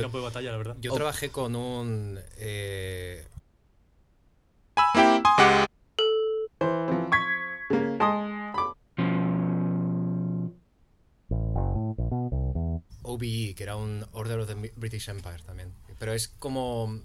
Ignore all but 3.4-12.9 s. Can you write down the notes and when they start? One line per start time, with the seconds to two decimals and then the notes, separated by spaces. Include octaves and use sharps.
4.77 G#5 B5 E6
4.95 A#3 C4 E4 G4 G5
5.25 G#5 C6 D#6
5.38 C#2 G#3 G4 F#5 D6
5.99 A4
6.61 E3 C5
6.88 F3 C4
7.12 C#6 G#6 B6
7.70 C#3 A#3
8.00 G#3 A5 C6 D#6
8.54 B5 D6
8.98 B2 F3 C#4
11.31 A1
11.55 F#1
11.75 A2
11.98 A#1
12.11 B2
12.32 C2
12.55 E2